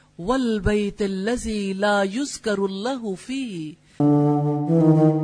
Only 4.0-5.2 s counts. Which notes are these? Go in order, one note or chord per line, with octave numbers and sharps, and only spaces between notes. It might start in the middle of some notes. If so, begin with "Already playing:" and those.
Already playing: D3
E3
D#3
D#3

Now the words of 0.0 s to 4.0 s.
والبیت الذی لا یذکر اللہ فیہ